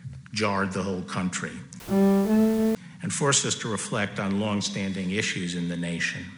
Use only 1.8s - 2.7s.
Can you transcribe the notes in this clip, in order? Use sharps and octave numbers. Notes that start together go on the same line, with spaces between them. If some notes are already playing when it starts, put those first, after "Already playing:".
G3
A3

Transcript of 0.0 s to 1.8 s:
jarred the whole country